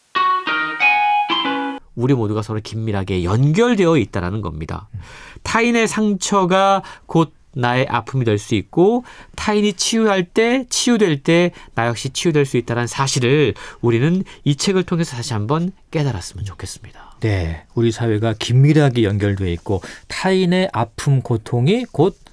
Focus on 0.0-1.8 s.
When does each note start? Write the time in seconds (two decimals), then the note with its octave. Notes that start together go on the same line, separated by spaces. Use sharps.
0.16 F#4
0.47 D#4 A#4
0.80 F#5 G#5
1.30 E4 C6
1.45 C#4 B4